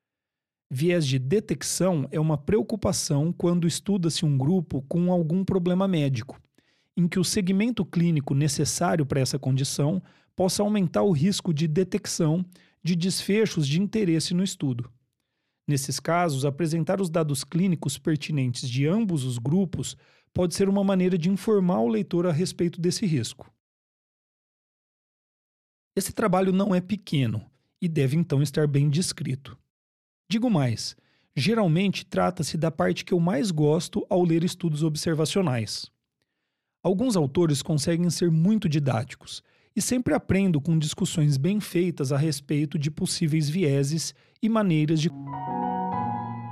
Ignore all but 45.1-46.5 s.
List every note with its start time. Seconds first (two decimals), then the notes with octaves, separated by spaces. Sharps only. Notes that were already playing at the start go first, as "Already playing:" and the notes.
Already playing: C#3
45.27 B5
45.33 F#5 A#5
45.47 F#3 B3 G#5
45.62 F#5 A#5
45.92 A#2 G#5 B5